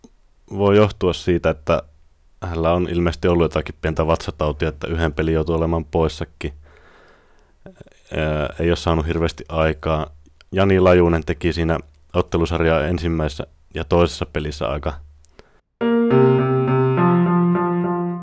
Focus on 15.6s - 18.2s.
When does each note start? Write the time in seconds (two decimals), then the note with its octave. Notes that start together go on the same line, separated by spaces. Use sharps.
15.81 A#3
16.10 C3
16.39 C3
16.67 C3
16.97 F3
17.26 F3
17.55 F3
17.84 F3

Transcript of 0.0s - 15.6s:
voi johtua siitä, että hänellä on ilmeisesti ollut jotakin pientä vatsatautia, että yhden pelin joutuu olemaan poissakin. Ei ole saanut hirveästi aikaa. Jani Lajunen teki siinä ottelusarjaa ensimmäisessä ja toisessa pelissä aika